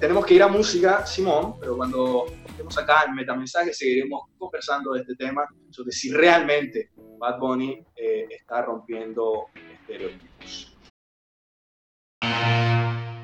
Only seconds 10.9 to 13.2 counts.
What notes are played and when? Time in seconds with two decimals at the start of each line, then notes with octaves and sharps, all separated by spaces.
12.23 A#2
12.33 A#2
12.44 A#2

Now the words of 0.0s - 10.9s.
Tenemos que ir a música, Simón, pero cuando estemos acá en Metamensaje seguiremos conversando de este tema, sobre si realmente Bad Bunny eh, está rompiendo estereotipos.